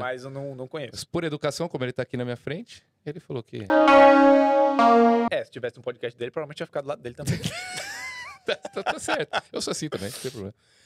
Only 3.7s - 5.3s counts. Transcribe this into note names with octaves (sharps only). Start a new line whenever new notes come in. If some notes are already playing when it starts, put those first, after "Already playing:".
Already playing: C#4 D#4
C#4
A#3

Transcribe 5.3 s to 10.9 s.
É, se tivesse um podcast dele, provavelmente ia ficar do lado dele também. tá, tá- tá certo. Eu sou assim também, não tem problema.